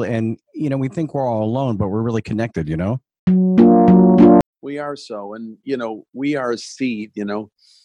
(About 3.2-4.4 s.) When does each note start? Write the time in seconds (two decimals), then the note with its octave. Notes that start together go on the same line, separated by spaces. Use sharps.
3.27 F#3
3.58 A#3 D4 F4
3.88 F#3
4.18 A#3 D4 F4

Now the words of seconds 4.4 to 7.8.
We are so. And, you know, we are a seed, you know,